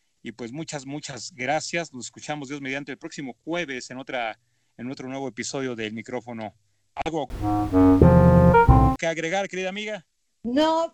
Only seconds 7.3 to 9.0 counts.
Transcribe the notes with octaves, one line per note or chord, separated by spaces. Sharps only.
G#2
F#2
E2 C3 D#3 F3
A#4
B1 A2 D3 C4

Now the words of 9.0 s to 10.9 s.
que agregar, querida amiga? No,